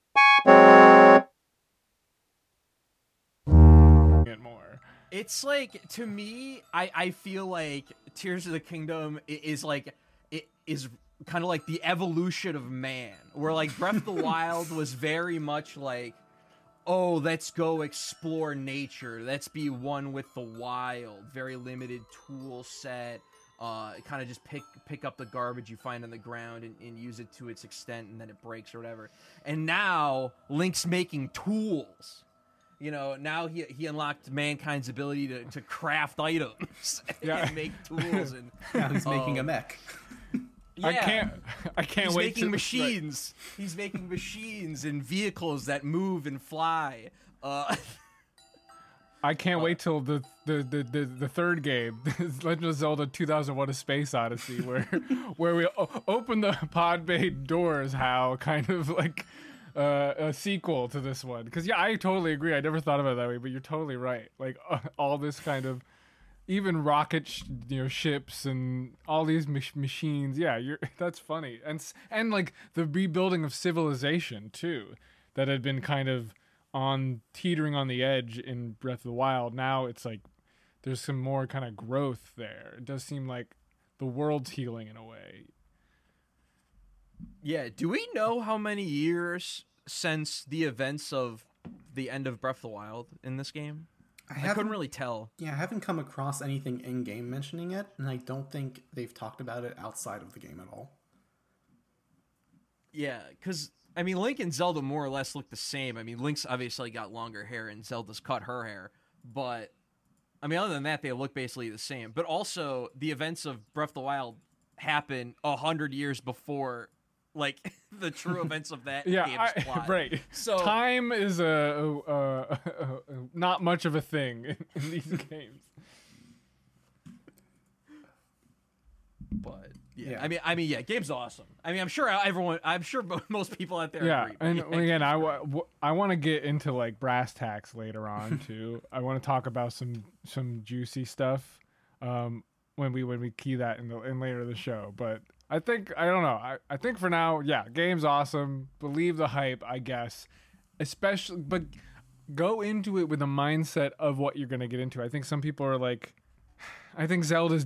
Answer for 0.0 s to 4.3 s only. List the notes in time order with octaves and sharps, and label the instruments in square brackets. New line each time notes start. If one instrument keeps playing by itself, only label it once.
[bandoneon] G#5 C#6
F#3 G#3 C4 C#5
[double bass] D#2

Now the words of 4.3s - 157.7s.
it more. It's like to me, I I feel like Tears of the Kingdom is like it is kind of like the evolution of man, where like Breath of the Wild was very much like. Oh, let's go explore nature. Let's be one with the wild. Very limited tool set. Uh, kind of just pick pick up the garbage you find on the ground and, and use it to its extent, and then it breaks or whatever. And now Link's making tools. You know, now he he unlocked mankind's ability to, to craft items Yeah. and make tools and Now he's making Oh. a mech. I can't I can't He's wait making to machines. He's making machines and vehicles that move and fly. Uh, I can't wait till the the, the, the, the third game, Legend of Zelda 2001: A Space Odyssey, where where we o- open the pod bay doors. How kind of like uh, a sequel to this one? Because yeah, I totally agree. I never thought about it that way, but you're totally right. Like uh, all this kind of even rocket sh- you know ships and all these mach- machines. Yeah, you're that's funny. And and like the rebuilding of civilization too, that had been kind of on teetering on the edge in Breath of the Wild. Now it's like there's some more kind of growth there. It does seem like the world's healing in a way. Yeah, do we know how many years since the events of the end of Breath of the Wild in this game? I I couldn't really tell. Yeah, I haven't come across anything in game mentioning it, and I don't think they've talked about it outside of the game at all. Yeah, because I mean, Link and Zelda more or less look the same. I mean, Link's obviously got longer hair and Zelda's cut her hair, but I mean, other than that, they look basically the same. But also, the events of Breath of the Wild happen a hundred years before, like the true events of that Yeah, game's I- right. So Time is a, a, a, a- not much of a thing in, in these games. But yeah. Yeah. I mean, I mean, yeah, game's awesome. I mean, I'm sure everyone, I'm sure most people out there. Yeah, agree, and yeah, again, I, want to get into like brass tacks later on too. I want to talk about some some juicy stuff um, when we when we key that in the in later the show. But I think I don't know. I, I think for now, yeah, game's awesome. Believe the hype, I guess. Especially, but go into it with a mindset of what you're gonna get into. I think some people are like. I think Zelda's